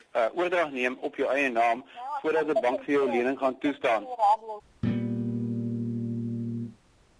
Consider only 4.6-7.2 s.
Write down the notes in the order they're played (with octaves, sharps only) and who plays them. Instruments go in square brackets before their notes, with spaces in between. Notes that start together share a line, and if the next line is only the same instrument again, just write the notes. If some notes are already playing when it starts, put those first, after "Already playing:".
[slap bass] A#2 G3 B3